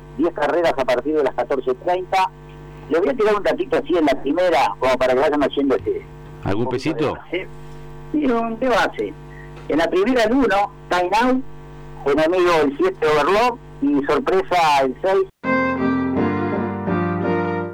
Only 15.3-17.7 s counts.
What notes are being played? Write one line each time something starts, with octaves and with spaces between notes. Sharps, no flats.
F2 C3 A#3 C5
F2 C3 A#3 G4
G2 D3 G3 A#3 D4 F4
G2 D3 G3 A#3 D4
G2 F3 D4 F4 G4
G2 F3 D4 F4 A#4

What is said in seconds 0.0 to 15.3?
10 carreras a partir de las 14.30. Les voy a tirar un ratito así en la primera, como para que vayan haciendo este... ¿Algún pesito? Sí, un de base. En la primera el 1, Time Out, enemigo el 7 Overlord y sorpresa el 6,